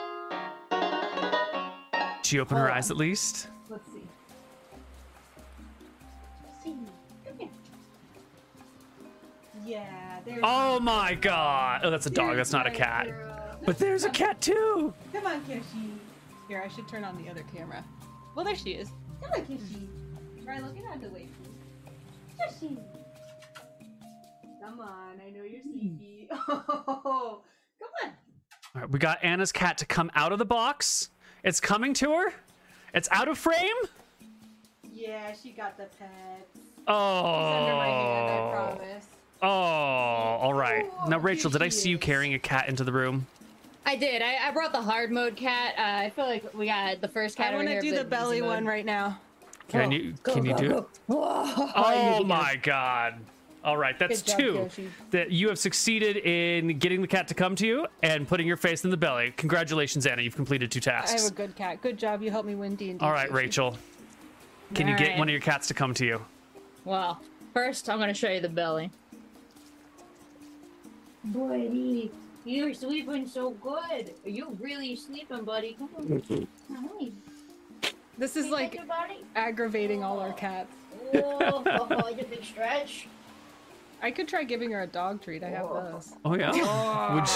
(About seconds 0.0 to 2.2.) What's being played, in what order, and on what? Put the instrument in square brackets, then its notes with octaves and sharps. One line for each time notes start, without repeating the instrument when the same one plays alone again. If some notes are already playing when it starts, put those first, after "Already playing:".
Already playing: [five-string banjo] F4 G#4
D#3 F#3 A#3 C#4
F#3 C#4 F#4 A#4
F4 G#4
D#4 F#4
F4 G#4
F#3 C#4 C#5
G#4 B4
B4 D#5
F#3 C#4
F#3 C#4 A#5
G#5